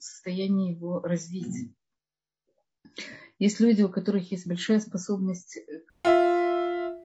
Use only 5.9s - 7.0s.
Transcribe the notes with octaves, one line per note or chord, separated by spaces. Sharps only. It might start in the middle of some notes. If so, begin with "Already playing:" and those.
F4 E5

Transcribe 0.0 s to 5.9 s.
состоянии его развить. Есть люди, у которых есть большая способность